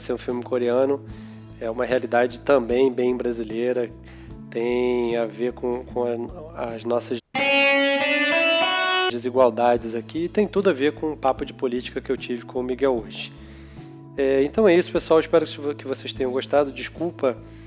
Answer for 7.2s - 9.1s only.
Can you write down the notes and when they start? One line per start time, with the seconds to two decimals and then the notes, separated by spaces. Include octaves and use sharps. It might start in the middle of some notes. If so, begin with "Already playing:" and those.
7.35 C4
7.40 C#4
8.01 D4
8.32 E4
8.62 F#4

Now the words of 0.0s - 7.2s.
ser um filme coreano, é uma realidade também bem brasileira, tem a ver com, com a, as nossas